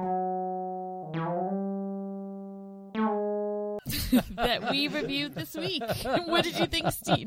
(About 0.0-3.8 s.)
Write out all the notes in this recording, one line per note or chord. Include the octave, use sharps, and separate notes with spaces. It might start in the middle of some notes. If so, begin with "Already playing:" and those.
Already playing: F#3
D#3
E3
F3
F#3
G3
A3
G#3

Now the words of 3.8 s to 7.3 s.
that we reviewed this week. what did you think, Steve?